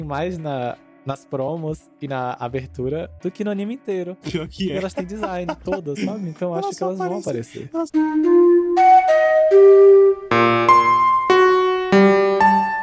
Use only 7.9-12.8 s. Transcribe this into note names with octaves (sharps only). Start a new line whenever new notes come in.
D#4
F4
F#5
D#5
G4
A#2
C6
F#4
G3
A5